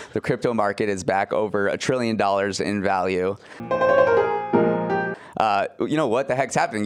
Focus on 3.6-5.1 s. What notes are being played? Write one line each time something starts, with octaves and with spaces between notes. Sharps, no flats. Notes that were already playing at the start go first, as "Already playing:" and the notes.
Already playing: A#2 F3
C5
C5
C#5
C5
A#4
G#4
A#2 F3 G#3 A#4
G4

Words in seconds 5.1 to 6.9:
Uh, you know what the heck's happening?